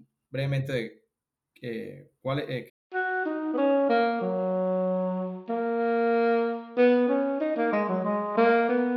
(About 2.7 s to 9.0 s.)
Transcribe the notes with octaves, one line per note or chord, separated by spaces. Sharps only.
F#4
D#4
B3
C#4
A#3
F#3
A#3
B3
C#4
D#4
A#3
G#3
F#3
G#3
A#3
B3